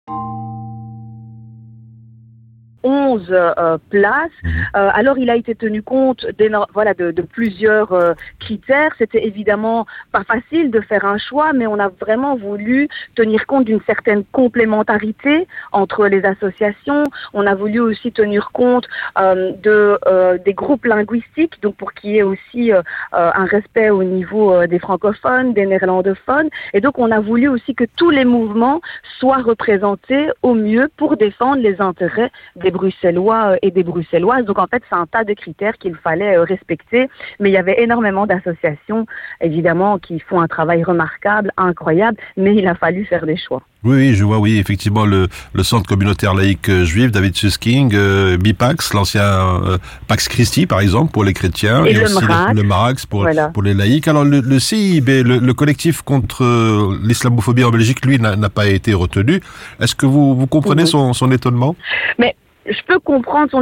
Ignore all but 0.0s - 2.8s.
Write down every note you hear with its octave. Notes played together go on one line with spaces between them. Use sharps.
E2 A#2 A3 D#4 G5 C6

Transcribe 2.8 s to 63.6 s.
11 euh, places. Euh, alors il a été tenu compte voilà de, de plusieurs euh, critères. C'était évidemment pas facile de faire un choix, mais on a vraiment voulu tenir compte d'une certaine complémentarité entre les associations. On a voulu aussi tenir compte euh, de euh, des groupes linguistiques, donc pour qu'il y ait aussi euh, euh, un respect au niveau euh, des francophones, des néerlandophones, et donc on a voulu aussi que tous les mouvements soient représentés au mieux pour défendre les intérêts des Bruxellois et des Bruxelloises. Donc en fait, c'est un tas de critères qu'il fallait respecter, mais il y avait énormément d'associations, évidemment, qui font un travail remarquable, incroyable, mais il a fallu faire des choix. Oui, oui, je vois, oui, effectivement, le, le centre communautaire laïque euh, juif, David Susking, euh, Bipax, l'ancien euh, Pax Christi, par exemple, pour les chrétiens, Et le aussi le, le Marax pour, Voilà. pour les laïcs. Alors, le, le CIB, le, le collectif contre euh, l'islamophobie en Belgique, lui, n'a n'a pas été retenu. Est-ce que vous, vous comprenez Mhm. son, son étonnement? Mais je peux comprendre son